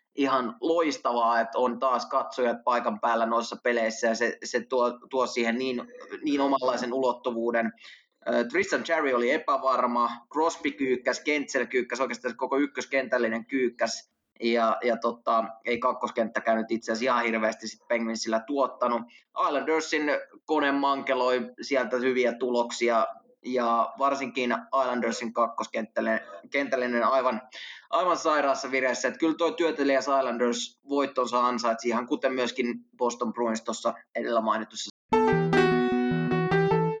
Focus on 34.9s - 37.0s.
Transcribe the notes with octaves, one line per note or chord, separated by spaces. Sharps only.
B3 A4
E3 G4
B3 F#4 G4
B3
B3
E3
E3 F#4
E3 G4
E3 A4